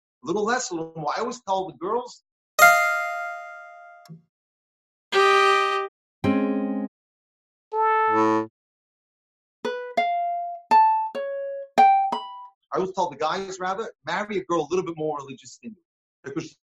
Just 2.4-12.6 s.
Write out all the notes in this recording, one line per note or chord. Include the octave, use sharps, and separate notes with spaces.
D#5 F5
G4 D#5
G#3 C4 C#4 G5
A4
A2
B4
F5
A5
C#5
G5
B5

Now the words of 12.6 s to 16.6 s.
I always tell the guys rather, marry a girl a little bit more religious than you. because